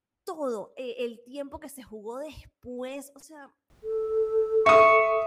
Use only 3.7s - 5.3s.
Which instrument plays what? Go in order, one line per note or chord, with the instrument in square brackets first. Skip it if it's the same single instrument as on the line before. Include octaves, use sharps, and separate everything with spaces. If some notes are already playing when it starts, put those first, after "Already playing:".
[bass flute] A4
[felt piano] E5 D#6 [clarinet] C#6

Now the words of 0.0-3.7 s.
todo, eh, el tiempo que se jugó después, o sea,